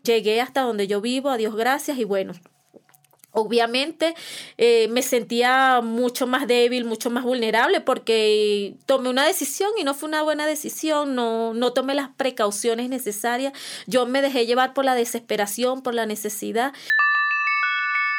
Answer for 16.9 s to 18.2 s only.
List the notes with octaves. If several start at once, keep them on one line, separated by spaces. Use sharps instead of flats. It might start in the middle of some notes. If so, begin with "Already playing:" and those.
Already playing: A6
D6
D6
E7
C#7
F#6
F#6
C#7